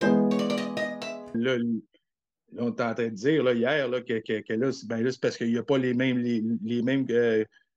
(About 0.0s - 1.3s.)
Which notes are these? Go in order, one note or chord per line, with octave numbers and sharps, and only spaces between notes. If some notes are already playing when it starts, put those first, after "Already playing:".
E3 G#3 B3 C5
C#5
D5
D5
D#5
D#5
E5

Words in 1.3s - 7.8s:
là, là, on est en train de dire là, hier là, que, que, que là, c'est ben là, c'est parce qu'il n'y a pas les mêmes, les, les mêmes, euh,